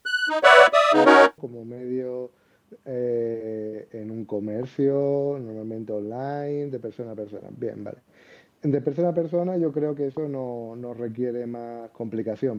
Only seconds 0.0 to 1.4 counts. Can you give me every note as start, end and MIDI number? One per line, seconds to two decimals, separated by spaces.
0.06 0.29 90
0.29 0.39 63
0.44 0.67 71
0.44 0.67 73
0.44 0.67 74
0.44 0.67 76
0.44 0.67 78
0.73 0.92 74
0.73 0.92 76
0.73 0.92 87
0.93 1.04 49
0.93 1.04 59
0.93 1.04 63
1.06 1.26 61
1.06 1.26 63
1.06 1.26 66
1.06 1.26 70
1.06 1.26 73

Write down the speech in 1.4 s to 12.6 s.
como medio eh, en un comercio, normalmente online, de persona a persona. Bien, vale. De persona a persona yo creo que eso no, no requiere más complicación,